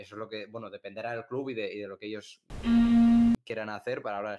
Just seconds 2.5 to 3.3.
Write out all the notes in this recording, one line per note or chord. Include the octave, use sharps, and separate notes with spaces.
A#3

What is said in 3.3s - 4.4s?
quieran hacer para ahora de